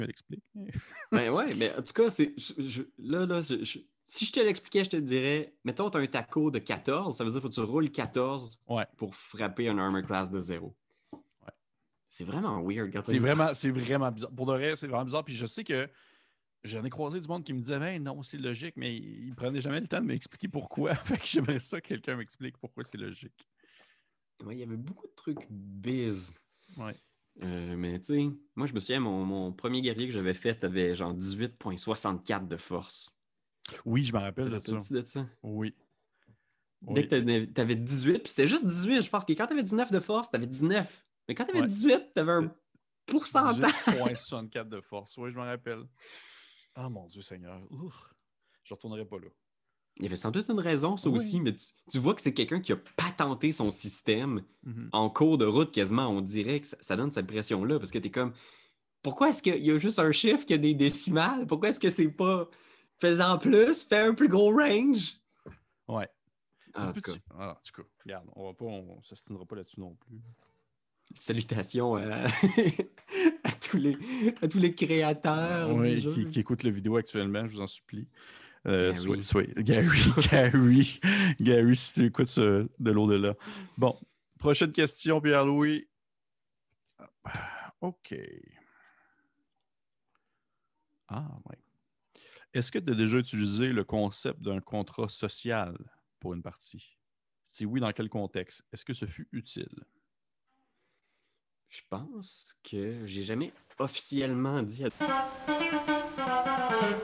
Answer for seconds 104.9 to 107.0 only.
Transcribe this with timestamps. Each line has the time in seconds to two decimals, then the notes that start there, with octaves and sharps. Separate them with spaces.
105.00 D4
105.08 C4
105.48 D4
105.60 E4
105.72 D4
105.88 D4
106.18 C4
106.27 B3
106.46 C4
106.57 B3
106.69 A3
106.81 G3